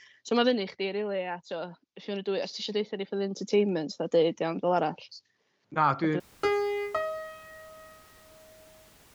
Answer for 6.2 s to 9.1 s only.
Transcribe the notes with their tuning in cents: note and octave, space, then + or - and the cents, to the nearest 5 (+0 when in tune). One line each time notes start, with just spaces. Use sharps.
G#4 -30
D#5 +25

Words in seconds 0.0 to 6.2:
So mae fyny chdi, rili, really, a to, if you want to do it, os ti eisiau deitha ni for the entertainment, fatha, deud, iawn, fel arall. Na, dwi'n...